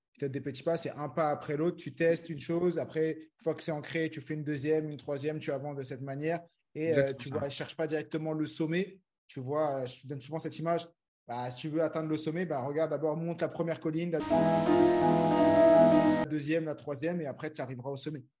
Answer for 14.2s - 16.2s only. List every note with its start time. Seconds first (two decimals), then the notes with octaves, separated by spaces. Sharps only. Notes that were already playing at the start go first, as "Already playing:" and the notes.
Already playing: G2 D#4
14.30 E3 G#3 B3 E4
14.66 G2 D#4 F4
15.01 E3 G#3 B3
15.31 D#4
15.38 G2 E4
15.56 E4
15.73 E3 G#3 B3
15.91 D#4